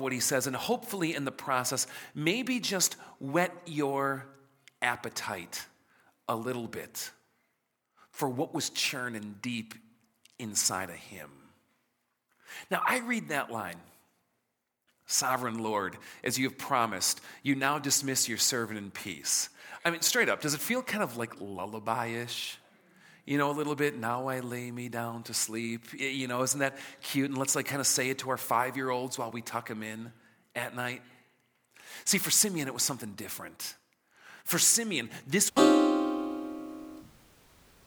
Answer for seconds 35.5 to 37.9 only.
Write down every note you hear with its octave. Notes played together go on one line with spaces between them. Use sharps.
C4 C#4 D#4 F4 G4